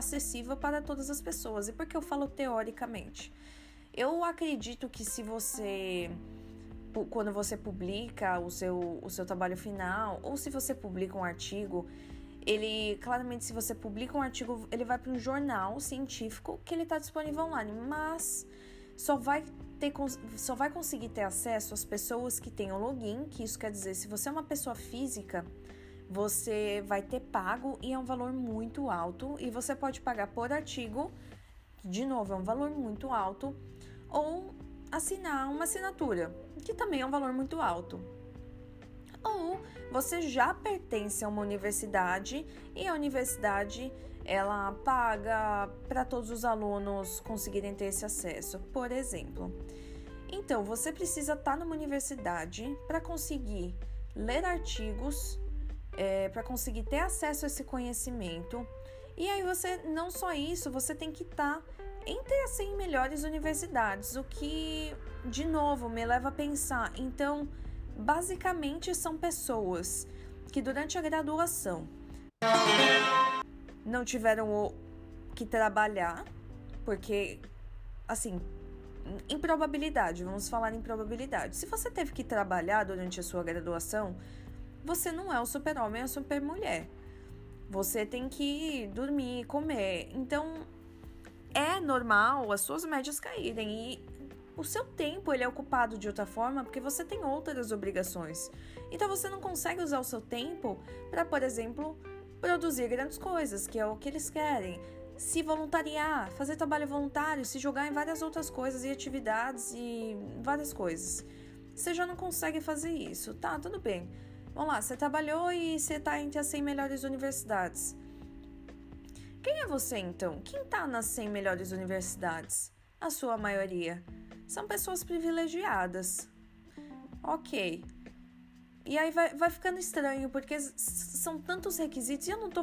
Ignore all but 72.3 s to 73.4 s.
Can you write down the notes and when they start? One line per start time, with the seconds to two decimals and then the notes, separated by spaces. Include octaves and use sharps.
72.42 A3
72.54 F4
72.66 G#3
72.78 C4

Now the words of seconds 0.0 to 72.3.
acessível para todas as pessoas. E por que eu falo teoricamente? Eu acredito que se você quando você publica o seu, o seu trabalho final, ou se você publica um artigo, ele claramente se você publica um artigo, ele vai para um jornal científico que ele está disponível online, mas só vai ter só vai conseguir ter acesso às pessoas que o login, que isso quer dizer, se você é uma pessoa física, você vai ter pago e é um valor muito alto e você pode pagar por artigo de novo é um valor muito alto, ou assinar uma assinatura, que também é um valor muito alto. Ou você já pertence a uma universidade e a universidade ela paga para todos os alunos conseguirem ter esse acesso, por exemplo. Então, você precisa estar tá numa universidade para conseguir ler artigos, é, para conseguir ter acesso a esse conhecimento. E aí você, não só isso, você tem que estar tá entre as 100 melhores universidades, o que, de novo, me leva a pensar. Então, basicamente são pessoas que durante a graduação